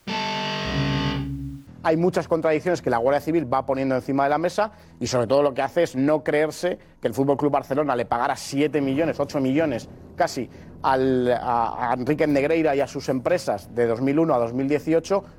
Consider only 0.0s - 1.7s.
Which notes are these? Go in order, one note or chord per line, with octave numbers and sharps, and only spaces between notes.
G3 A4
C2 C#3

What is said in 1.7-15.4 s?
Hay muchas contradicciones que la Guardia Civil va poniendo encima de la mesa y sobre todo lo que hace es no creerse que el Fútbol Club Barcelona le pagara 7 millones, 8 millones casi al- a, a Enrique Negreira y a sus empresas de 2001 a 2018